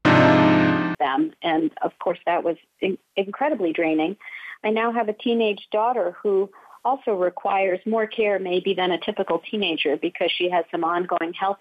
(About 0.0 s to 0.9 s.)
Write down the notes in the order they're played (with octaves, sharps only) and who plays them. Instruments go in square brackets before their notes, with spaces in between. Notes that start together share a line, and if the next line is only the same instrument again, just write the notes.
[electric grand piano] G#2 C3 F3 D4 D#4